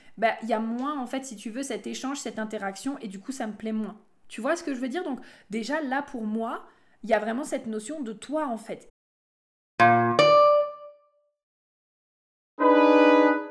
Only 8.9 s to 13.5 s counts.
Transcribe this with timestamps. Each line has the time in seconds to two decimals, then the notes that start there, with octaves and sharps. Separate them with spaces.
9.80 A#2
10.19 D5
12.61 D4 D#4 G#4 B4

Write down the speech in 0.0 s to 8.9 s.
bah il y a moins, en fait, si tu veux, cet échange, cette interaction, et du coup, ça me plaît moins. Tu vois ce que je veux dire? Donc, déjà, là, pour moi, il y a vraiment cette notion de toi, en fait.